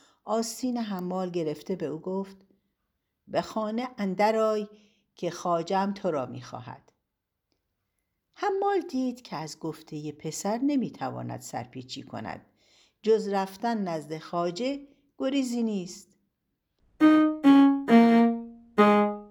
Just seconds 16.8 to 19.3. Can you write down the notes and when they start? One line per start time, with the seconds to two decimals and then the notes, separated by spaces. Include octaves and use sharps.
17.01 D#4
17.44 C#4
17.89 A#3
18.79 G#3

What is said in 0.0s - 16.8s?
آستین حمال گرفته به او گفت به خانه اندرآی که خواجم تو را می‌خواهد حمال دید که از گفته پسر نمی‌تواند سرپیچی کند. جز رفتن نزد خواجه گریزی نیست.